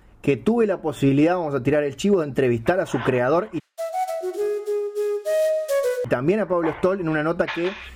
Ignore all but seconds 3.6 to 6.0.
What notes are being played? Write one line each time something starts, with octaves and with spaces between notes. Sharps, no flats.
E5
F#5
E5
F#4
F#4
G#4
G#4
G#4
D#5
C#5
B4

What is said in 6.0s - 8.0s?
también a Pablo Stoll en una nota que